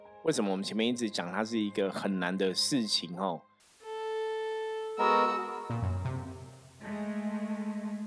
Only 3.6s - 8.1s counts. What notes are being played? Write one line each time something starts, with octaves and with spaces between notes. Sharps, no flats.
A4
G#3 B3 F#4 A#4 E6
A#2
F#2
C3
G#3 A3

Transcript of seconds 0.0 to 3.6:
为什么我们前面一直讲它是一个很难的事情吼？